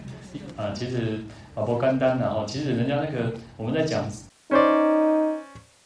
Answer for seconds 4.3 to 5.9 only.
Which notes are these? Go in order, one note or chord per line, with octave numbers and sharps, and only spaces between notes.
C#4 D#4 C5 D5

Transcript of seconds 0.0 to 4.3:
啊，其实啊不干单的哦，其实人家那个我们在讲